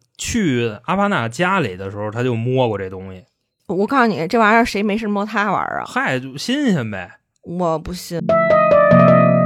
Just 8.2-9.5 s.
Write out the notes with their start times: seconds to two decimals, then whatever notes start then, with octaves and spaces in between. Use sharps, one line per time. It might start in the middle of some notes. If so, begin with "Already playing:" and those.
Already playing: D3 F3 A3
8.29 E5
8.50 D#5
8.71 D5
8.91 C3 F3 A#3 D#5
8.99 E5
9.08 D#5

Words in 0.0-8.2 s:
去阿巴纳家里的时候他就摸过这东西，我告诉你，这玩意儿谁没事摸它玩儿啊？嗨，就新鲜呗。我不信。